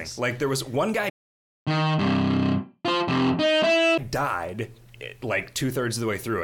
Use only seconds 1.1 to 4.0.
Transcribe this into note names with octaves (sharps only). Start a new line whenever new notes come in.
D#3
G2 C3
F4 C5
F2 C3
D#4
E4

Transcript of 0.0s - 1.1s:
place. Like there was one guy